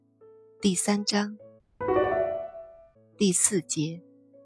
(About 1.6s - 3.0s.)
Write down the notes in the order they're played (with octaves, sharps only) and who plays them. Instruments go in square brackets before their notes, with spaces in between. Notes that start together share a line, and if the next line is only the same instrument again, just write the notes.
[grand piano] B4
F#4
D5
F#5
E5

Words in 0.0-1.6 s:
第三章